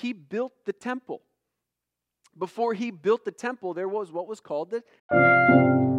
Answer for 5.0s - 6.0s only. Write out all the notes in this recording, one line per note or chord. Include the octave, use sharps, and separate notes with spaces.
C3 F3 C4 F4 D5 F5
C3 F3 C4 F4 D5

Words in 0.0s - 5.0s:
He built the temple. Before he built the temple, there was what was called the